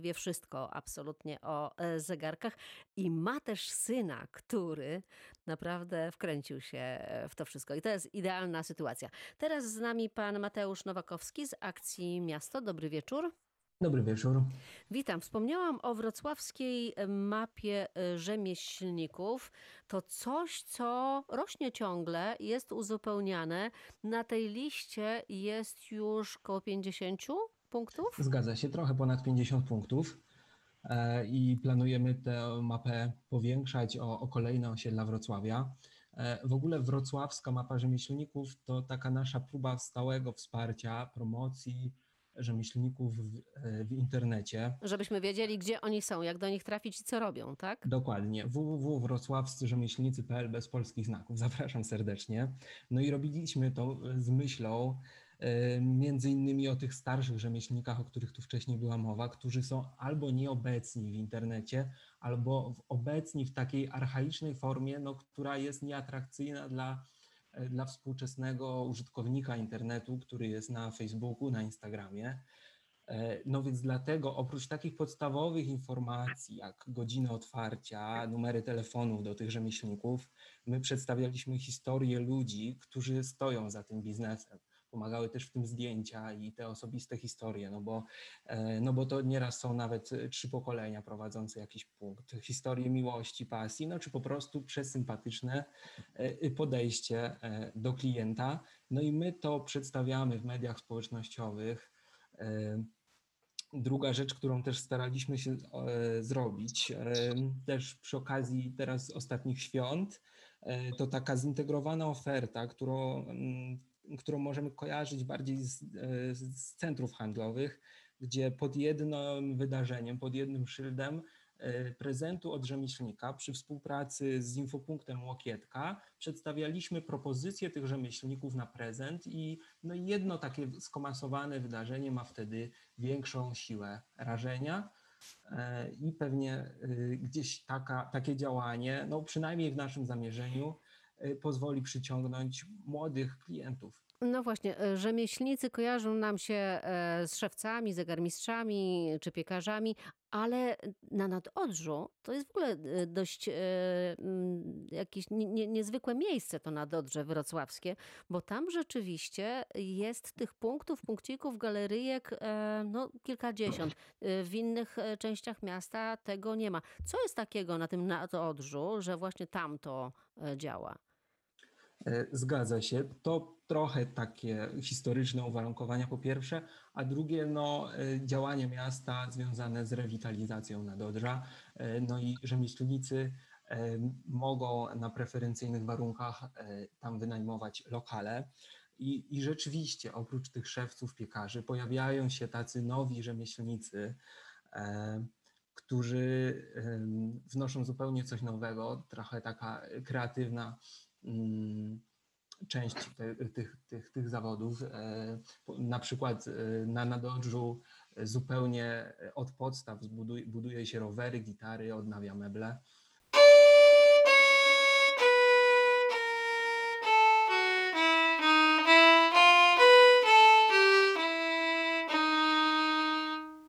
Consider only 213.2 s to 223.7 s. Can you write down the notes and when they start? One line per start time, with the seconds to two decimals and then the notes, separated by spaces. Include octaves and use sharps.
213.33 D5
214.26 C#5
215.18 B4
216.10 A#4
217.03 A4
217.49 F#4
217.94 E4
218.40 D#4
218.86 E4
219.33 F4
219.78 B4
220.24 A4
220.71 G4
221.17 E4
222.08 D#4